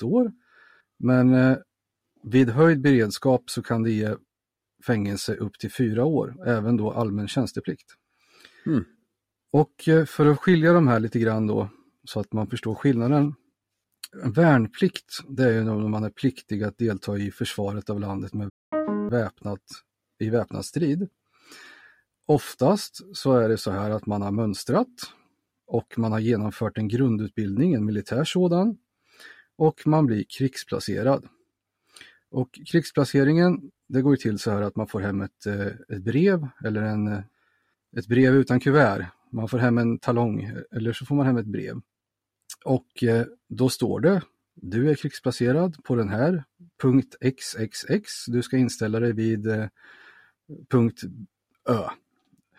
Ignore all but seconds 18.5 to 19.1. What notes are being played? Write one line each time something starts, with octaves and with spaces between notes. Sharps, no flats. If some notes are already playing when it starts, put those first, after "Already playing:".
D#4
G#3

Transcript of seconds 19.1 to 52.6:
väpnat, i väpnad strid. Oftast så är det så här att man har mönstrat och man har genomfört en grundutbildning, en militär sådan, och man blir krigsplacerad. Och krigsplaceringen, det går ju till så här att man får hem ett, eh, ett brev eller en, eh, ett brev utan kuvert. Man får hem en talong eller så får man hem ett brev. Och eh, då står det, du är krigsplacerad på den här punkt XXX. Du ska inställa dig vid punkt Ö.